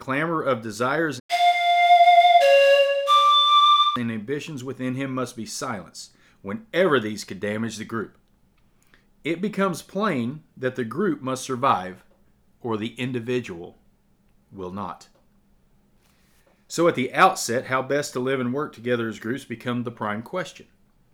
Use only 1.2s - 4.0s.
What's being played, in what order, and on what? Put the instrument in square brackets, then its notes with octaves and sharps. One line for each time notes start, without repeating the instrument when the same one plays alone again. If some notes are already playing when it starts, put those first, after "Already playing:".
[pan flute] F5
C#5
D6